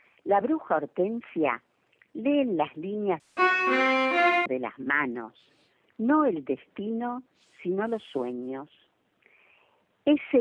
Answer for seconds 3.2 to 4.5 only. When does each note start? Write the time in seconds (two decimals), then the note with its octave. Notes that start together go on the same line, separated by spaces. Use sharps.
3.38 F#4
3.70 C4
4.14 F4